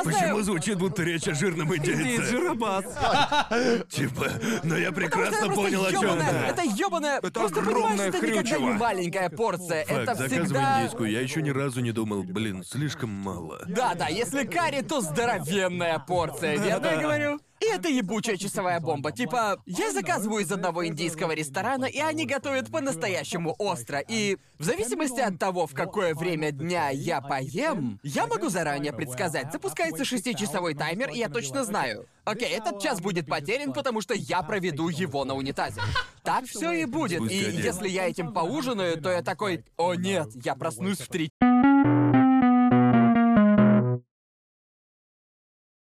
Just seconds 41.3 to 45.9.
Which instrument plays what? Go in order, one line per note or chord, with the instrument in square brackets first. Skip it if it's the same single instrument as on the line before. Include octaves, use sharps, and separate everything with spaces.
[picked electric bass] B3
C#4
B2 D4
C4
B3
B2 B3
A#3
A#3
G#3
B2 G#3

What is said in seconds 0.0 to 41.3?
Почему знаю... звучит, будто речь о жирном индейце? жиробас. Типа, но я прекрасно понял, о чем ты. Это ёбаная... Это Просто понимаешь, это никогда не маленькая порция. Это всегда... индийскую, я еще ни разу не думал, блин, слишком мало. Да, да, если карри, то здоровенная порция, верно я говорю? И это ебучая часовая бомба. Типа, я заказываю из одного индийского ресторана, и они готовят по-настоящему остро. И в зависимости от того, в какое время дня я поем, я могу заранее предсказать. Запускается шестичасовой таймер, и я точно знаю. Окей, этот час будет потерян, потому что я проведу его на унитазе. Так все и будет. И если я этим поужинаю, то я такой, о нет, я проснусь в три